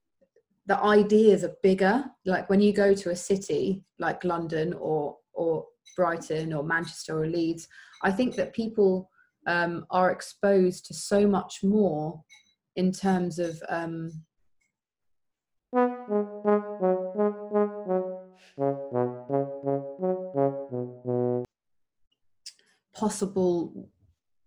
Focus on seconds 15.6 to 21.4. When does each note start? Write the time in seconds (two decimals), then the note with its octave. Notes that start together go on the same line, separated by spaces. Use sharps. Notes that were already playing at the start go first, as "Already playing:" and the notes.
15.74 B3
16.10 G#3
16.45 G#3
16.81 F#3
17.16 G#3
17.52 G#3
17.87 F#3
18.59 C#3
18.93 B2
19.29 C#3
19.65 C#3
20.01 F#3
20.35 C#3
20.72 B2
21.06 B2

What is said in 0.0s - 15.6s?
the ideas are bigger. Like when you go to a city like London or or Brighton or Manchester or Leeds, I think that people um, are exposed to so much more in terms of um,